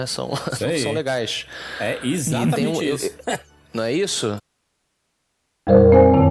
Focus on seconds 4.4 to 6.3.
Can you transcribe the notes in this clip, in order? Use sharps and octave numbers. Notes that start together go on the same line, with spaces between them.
F2 A#2 G3 A#4 C5 D5
C4 C5 G#5
F#2 C3 D#3 A5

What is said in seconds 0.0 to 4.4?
São. São legais. É exatamente um- eu- isso. Não é isso?